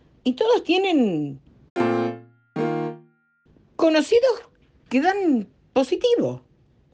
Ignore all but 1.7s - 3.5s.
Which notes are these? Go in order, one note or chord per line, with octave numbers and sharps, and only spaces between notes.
A#2 A3 C4 F4
D#3 A#3 F4